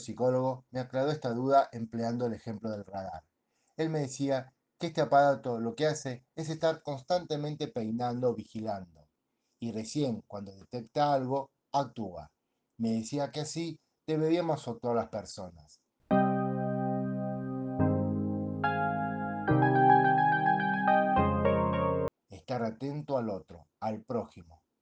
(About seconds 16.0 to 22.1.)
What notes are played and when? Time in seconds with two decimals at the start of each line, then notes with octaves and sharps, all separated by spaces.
16.11 C3 G3 C4 D#5 G5
17.79 G2 D#3 G#3 C4
18.64 F5 G#5
19.48 C3 D#3 G3 G5
19.62 G#5
19.75 G5
19.90 G#5
20.04 G5
20.18 G#5
20.32 G5
20.46 G#5
20.60 G5
20.74 G#5
20.88 D#5 G5
21.16 F2 C#3 F3 G#3 C5 D#5
21.45 A#4 C#5
21.73 A#4 C#5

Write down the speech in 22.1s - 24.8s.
Estar atento al otro, al prójimo,